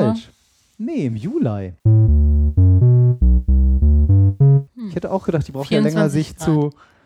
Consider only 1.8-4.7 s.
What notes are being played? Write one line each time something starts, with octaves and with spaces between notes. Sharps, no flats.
A2
D2
F#2
B2
B1
C2
D2
G2
C#3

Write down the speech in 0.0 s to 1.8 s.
falsch. Nee, im Juli.